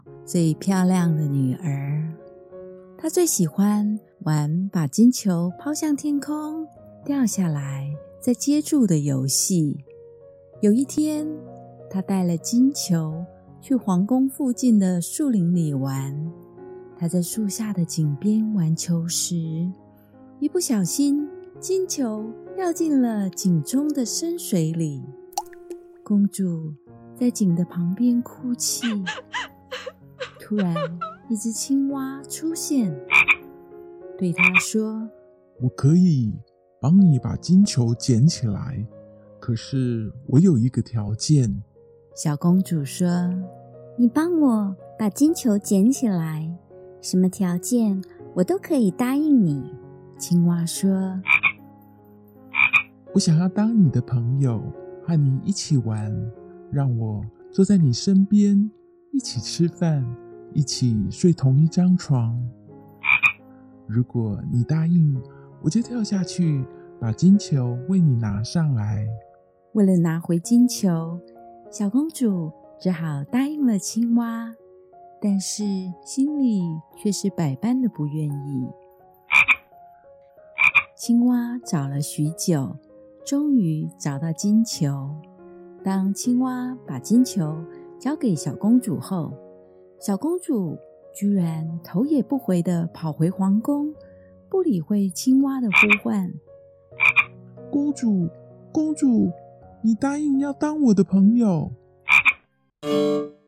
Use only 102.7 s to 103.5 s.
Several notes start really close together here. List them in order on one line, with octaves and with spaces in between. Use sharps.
D3 A3 G3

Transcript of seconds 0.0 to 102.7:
最漂亮的女儿，她最喜欢玩把金球抛向天空，掉下来再接住的游戏。有一天，她带了金球去皇宫附近的树林里玩。她在树下的井边玩球时，一不小心，金球掉进了井中的深水里。公主在井的旁边哭泣。突然，一只青蛙出现，对他说：“我可以帮你把金球捡起来，可是我有一个条件。”小公主说：“你帮我把金球捡起来，什么条件我都可以答应你。”青蛙说：“我想要当你的朋友，和你一起玩，让我坐在你身边，一起吃饭。”一起睡同一张床。如果你答应，我就跳下去把金球为你拿上来。为了拿回金球，小公主只好答应了青蛙，但是心里却是百般的不愿意。青蛙找了许久，终于找到金球。当青蛙把金球交给小公主后，小公主居然头也不回地跑回皇宫，不理会青蛙的呼唤。公主，公主，你答应要当我的朋友。